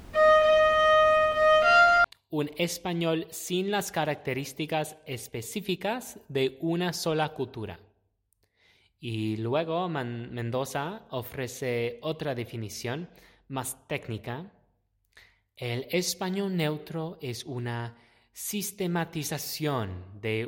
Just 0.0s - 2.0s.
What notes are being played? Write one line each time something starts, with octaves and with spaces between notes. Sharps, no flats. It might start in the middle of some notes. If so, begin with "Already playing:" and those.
D#5
D#5
D#5
F5